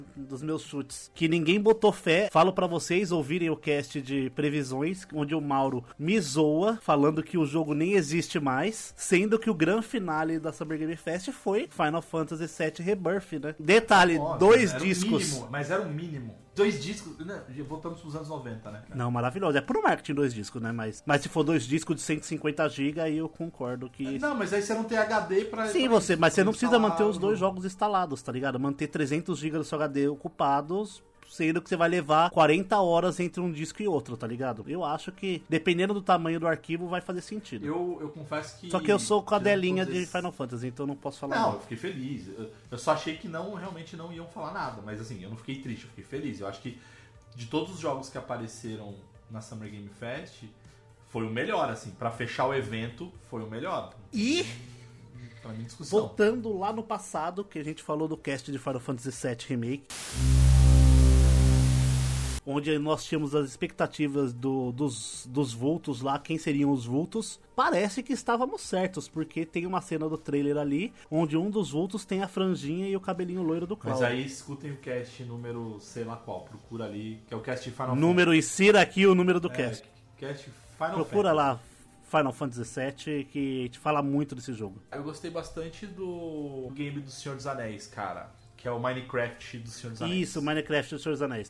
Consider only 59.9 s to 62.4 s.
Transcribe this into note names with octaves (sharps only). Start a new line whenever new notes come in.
C2 C3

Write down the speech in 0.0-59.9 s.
Dos meus chutes. Que ninguém botou fé. Falo pra vocês ouvirem o cast de previsões, onde o Mauro me zoa, falando que o jogo nem existe mais. Sendo que o grande finale da Summer Game Fest foi Final Fantasy VII Rebirth, né? Detalhe, Nossa, dois discos. mínimo, mas era o mínimo. Dois discos. Né, voltamos pros anos 90, né? cara? Não, maravilhoso. É pro marketing dois discos, né? Mas, mas se for dois discos de 150 GB, aí eu concordo que. Não, mas aí você não tem HD pra. Sim, pra você, mas você não precisa instalar manter os dois jogo. jogos instalados, tá ligado? Manter 300 GB do seu HD ocupados, sendo que você vai levar 40 horas entre um disco e outro, tá ligado? Eu acho que, dependendo do tamanho do arquivo, vai fazer sentido. Eu, eu confesso que. Só que eu sou cadelinha de esses- Final Fantasy, então não posso falar Não, eu fiquei feliz. Eu, só achei que não, realmente não iam falar nada. Mas assim, eu não fiquei triste, eu fiquei feliz. Eu acho que de todos os jogos que apareceram na Summer Game Fest, foi o melhor, assim, Pra fechar o evento, foi o melhor. E Pra mim, discussão. voltando lá no passado, que a gente falou do cast de Final Fantasy VII Remake,